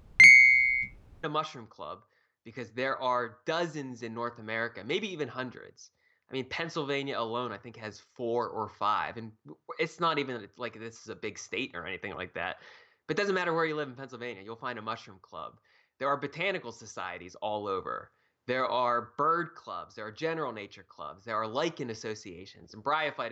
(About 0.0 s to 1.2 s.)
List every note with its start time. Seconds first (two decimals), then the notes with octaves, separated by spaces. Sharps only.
0.20 C7 C#7